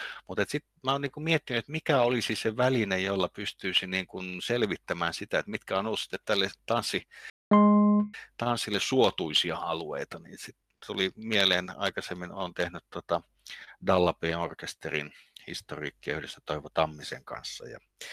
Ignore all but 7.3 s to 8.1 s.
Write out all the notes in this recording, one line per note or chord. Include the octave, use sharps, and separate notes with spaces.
G#3 C6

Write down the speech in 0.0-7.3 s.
Mutta sitten mä oon niinku miettinyt, että mikä olisi se väline, jolla pystyisi niinku selvittämään sitä, että mitkä on ollut sitten tälle tanssi,